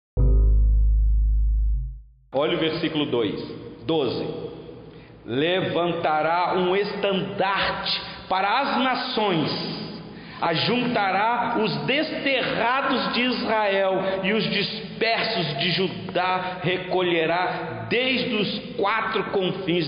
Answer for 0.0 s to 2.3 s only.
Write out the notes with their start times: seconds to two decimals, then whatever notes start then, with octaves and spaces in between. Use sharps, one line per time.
0.17 G#1 C3